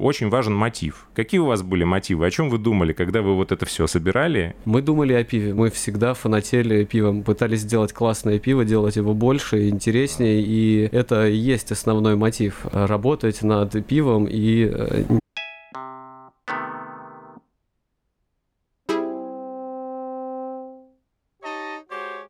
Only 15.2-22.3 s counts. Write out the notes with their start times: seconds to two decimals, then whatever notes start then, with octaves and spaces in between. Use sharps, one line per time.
15.37 E5 G#5
15.75 C3
16.48 C3 D#3 A3 B3
18.89 G3 C4 E4 G#4
21.43 D#4 G4 C#5 D#5 A5
21.89 G#3 F#4 G4 C5 C#5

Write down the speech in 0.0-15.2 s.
Очень важен мотив. Какие у вас были мотивы? О чем вы думали, когда вы вот это все собирали? Мы думали о пиве. Мы всегда фанатели пивом. Пытались сделать классное пиво, делать его больше, интереснее. И это и есть основной мотив. Работать над пивом и э,